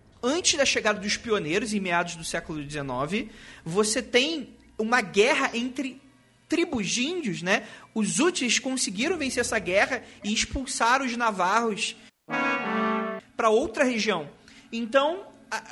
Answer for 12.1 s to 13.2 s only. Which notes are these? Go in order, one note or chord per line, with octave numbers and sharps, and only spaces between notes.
D#3 A#3 B3 C#4
G3 A3